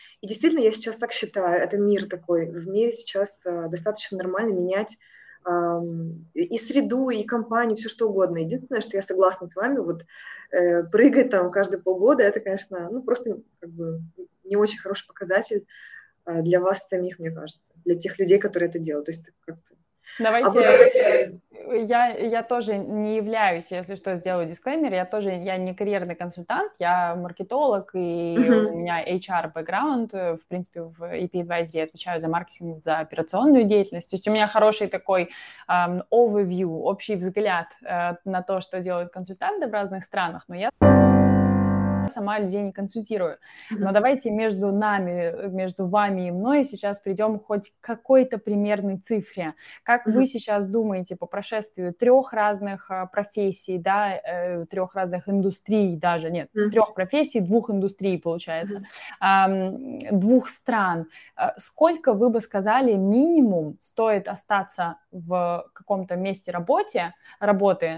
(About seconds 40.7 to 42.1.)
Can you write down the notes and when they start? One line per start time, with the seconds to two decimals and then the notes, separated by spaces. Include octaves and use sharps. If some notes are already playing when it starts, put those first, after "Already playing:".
40.82 G1 C4 D5